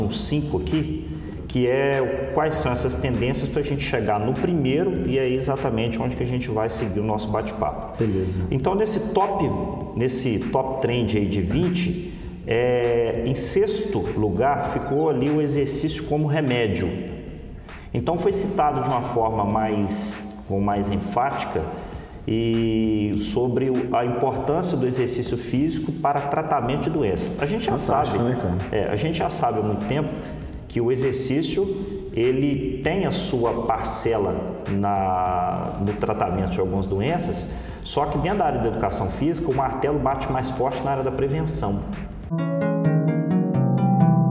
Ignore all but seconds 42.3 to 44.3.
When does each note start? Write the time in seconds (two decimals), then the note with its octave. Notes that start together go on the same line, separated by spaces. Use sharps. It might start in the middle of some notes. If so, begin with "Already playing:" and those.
Already playing: E3
42.38 C#4
42.61 G#3
42.84 D#3
43.08 A#3
43.30 F#3
43.54 C3
43.78 G3
44.00 E3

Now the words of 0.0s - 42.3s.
uns cinco aqui que é quais são essas tendências para a gente chegar no primeiro e é exatamente onde que a gente vai seguir o nosso bate-papo. Beleza. Então nesse top, nesse top trend aí de 20, é, em sexto lugar ficou ali o exercício como remédio. Então foi citado de uma forma mais, ou mais enfática e sobre a importância do exercício físico para tratamento de doenças. A gente já Fantástico, sabe, né, é, a gente já sabe há muito tempo que o exercício ele tem a sua parcela na, no tratamento de algumas doenças, só que dentro da área da educação física o martelo bate mais forte na área da prevenção.